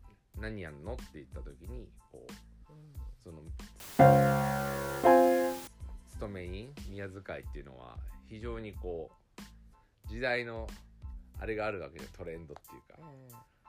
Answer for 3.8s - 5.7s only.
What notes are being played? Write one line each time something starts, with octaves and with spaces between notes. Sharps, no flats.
C#2 C5 F5
C4 F4 G#5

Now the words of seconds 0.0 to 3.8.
何やんの？って言った時にこうえうんその